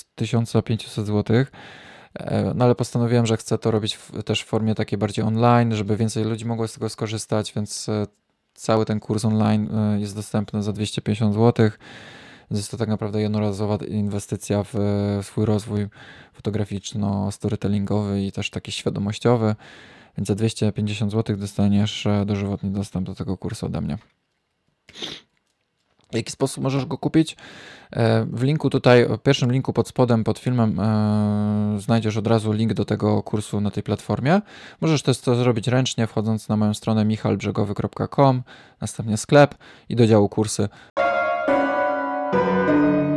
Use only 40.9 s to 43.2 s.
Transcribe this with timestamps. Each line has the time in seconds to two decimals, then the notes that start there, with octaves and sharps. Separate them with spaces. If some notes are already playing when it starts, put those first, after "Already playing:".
40.97 C#5 D#5 F5
41.48 C#4 D5 F#5 B5
42.33 F#2 B4
42.68 D3 D#5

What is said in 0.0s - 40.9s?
1500 zł. No ale postanowiłem, że chcę to robić też w formie takiej bardziej online, żeby więcej ludzi mogło z tego skorzystać, więc Cały ten kurs online y, jest dostępny za 250 zł. Jest to tak naprawdę jednorazowa inwestycja w swój rozwój fotograficzno-storytellingowy i też taki świadomościowy. Więc za 250 zł dostaniesz e, dożywotni dostęp do tego kursu ode mnie. W jaki sposób możesz go kupić? E, w linku tutaj, w pierwszym linku pod spodem, pod filmem e, znajdziesz od razu link do tego kursu na tej platformie. Możesz też to zrobić ręcznie, wchodząc na moją stronę michalbrzegowy.com, następnie sklep i do działu kursy.